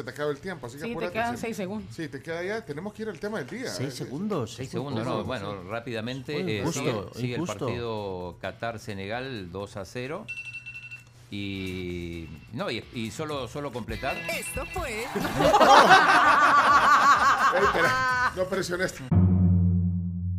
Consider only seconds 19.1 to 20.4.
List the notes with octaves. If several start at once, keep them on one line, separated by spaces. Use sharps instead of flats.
F#2 F3 F#3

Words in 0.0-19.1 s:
te acaba el tiempo, así que Sí, te quedan sí. seis segundos. Sí, te queda ya, tenemos que ir al tema del día. Seis Eh, segundos. Seis segundos, no, bueno, rápidamente eh, sigue, sigue el partido Qatar-Senegal 2 a 0. Y no, y, y solo, solo completar. Esto fue no presiones.